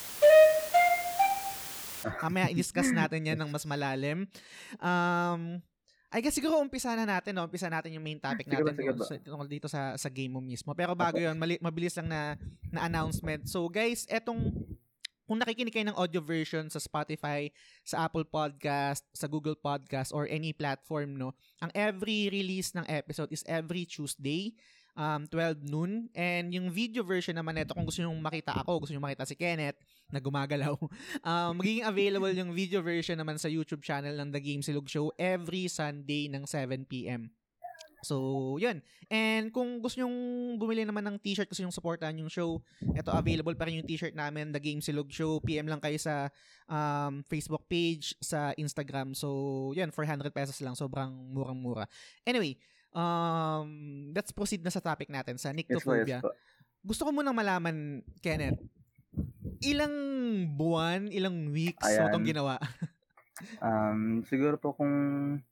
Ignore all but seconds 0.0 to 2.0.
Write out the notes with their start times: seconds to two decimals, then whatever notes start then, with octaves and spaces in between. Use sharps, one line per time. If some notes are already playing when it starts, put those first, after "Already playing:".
0.22 D5
0.29 D#5
0.74 F5
1.19 G5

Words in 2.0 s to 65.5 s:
Mamaya i-discuss natin yan ng mas malalim. Um, I guess siguro umpisa na natin, no? Umpisa natin yung main topic Sige natin ba, sige ba? tungkol dito sa sa game mo mismo. Pero bago yun, mali- mabilis lang na na announcement. So guys, etong kung nakikinig kayo ng audio version sa Spotify, sa Apple Podcast, sa Google Podcast, or any platform, no, ang every release ng episode is every Tuesday, um, 12 noon. And yung video version naman nito, kung gusto nyo makita ako, gusto nyo makita si Kenneth na gumagalaw, um, magiging available yung video version naman sa YouTube channel ng The Game Silog Show every Sunday ng 7pm. So, yun. And kung gusto nyong bumili naman ng t-shirt, gusto nyong supportan yung show, ito available pa rin yung t-shirt namin, The Game Silog Show. PM lang kayo sa um, Facebook page, sa Instagram. So, yun, 400 pesos lang. Sobrang murang-mura. Anyway, um, let's proceed na sa topic natin, sa Yes po, Nyctophobia. yes po. Gusto ko munang malaman, Kenneth, ilang buwan, ilang weeks mo Ayan. itong ginawa? Um, siguro po kung